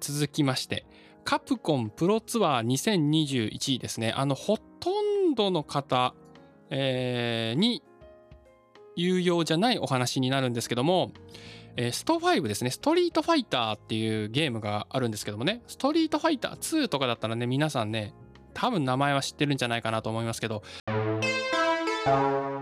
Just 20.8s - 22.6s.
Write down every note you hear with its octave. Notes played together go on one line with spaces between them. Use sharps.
A2
C5
E4
A4
C#3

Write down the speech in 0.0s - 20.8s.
続きまして、カプコンプロツアー2021ですね。あの、ほとんどの方、えー、に有用じゃないお話になるんですけども、えー、スト5ですね、ストリートファイターっていうゲームがあるんですけどもね、ストリートファイター2とかだったらね、皆さんね、多分名前は知ってるんじゃないかなと思いますけど、